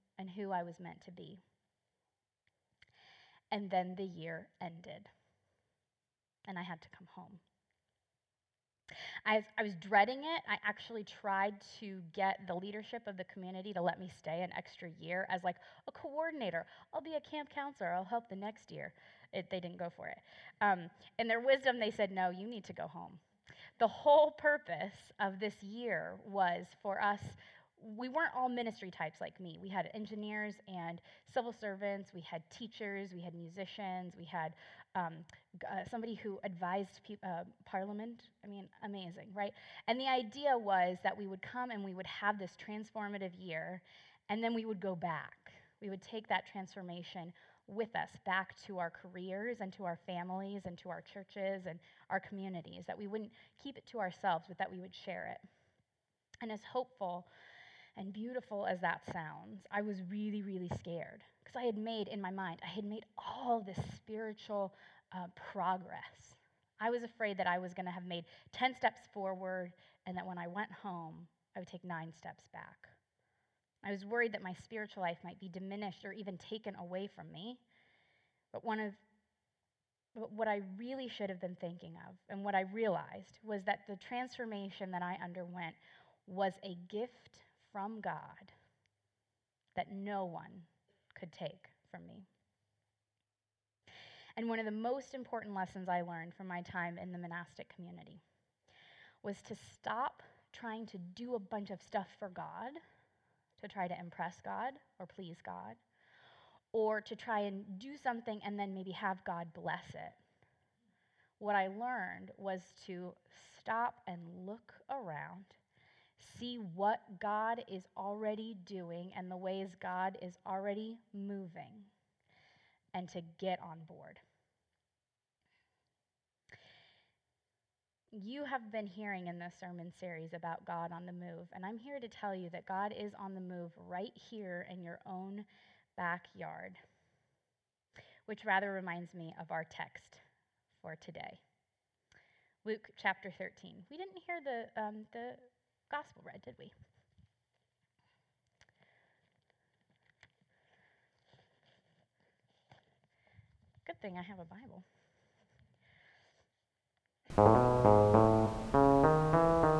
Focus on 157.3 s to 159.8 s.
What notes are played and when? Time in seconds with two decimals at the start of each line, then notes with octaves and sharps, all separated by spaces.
157.38 G#2
157.46 A2
157.55 B2
157.85 G#2
158.14 A2
158.74 C#3
159.04 D#3
159.33 E3
159.63 D#3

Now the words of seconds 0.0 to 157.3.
and who I was meant to be. And then the year ended, and I had to come home. I, I was dreading it. I actually tried to get the leadership of the community to let me stay an extra year as like a coordinator. I'll be a camp counselor. I'll help the next year. It, they didn't go for it. Um, in their wisdom, they said, no, you need to go home. The whole purpose of this year was for us we weren't all ministry types like me. We had engineers and civil servants, we had teachers, we had musicians, we had um, uh, somebody who advised pe- uh, parliament. I mean, amazing, right? And the idea was that we would come and we would have this transformative year, and then we would go back. We would take that transformation with us back to our careers and to our families and to our churches and our communities, that we wouldn't keep it to ourselves, but that we would share it. And as hopeful and beautiful as that sounds, I was really, really scared because I had made in my mind, I had made all this spiritual uh, progress. I was afraid that I was going to have made 10 steps forward and that when I went home, I would take nine steps back. I was worried that my spiritual life might be diminished or even taken away from me. But one of what I really should have been thinking of and what I realized was that the transformation that I underwent was a gift from God that no one could take from me. And one of the most important lessons I learned from my time in the monastic community was to stop trying to do a bunch of stuff for God, to try to impress God or please God, or to try and do something and then maybe have God bless it. What I learned was to stop and look around see what God is already doing and the ways God is already moving, and to get on board. You have been hearing in this sermon series about God on the move, and I'm here to tell you that God is on the move right here in your own backyard, which rather reminds me of our text for today. Luke chapter 13. We didn't hear the, um, the gospel read, did we? Good thing I have a Bible.